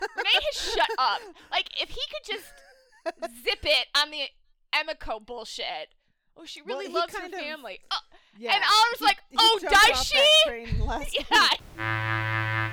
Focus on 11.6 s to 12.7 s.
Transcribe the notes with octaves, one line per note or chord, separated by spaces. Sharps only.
A2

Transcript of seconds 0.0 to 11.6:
Rene has shut up. Like, if he could just zip it on the Emiko bullshit. Oh, she really he loves her of- family. Oh, Yeah. And Oliver's He- like, "Oh, does she?" that train last yeah, week.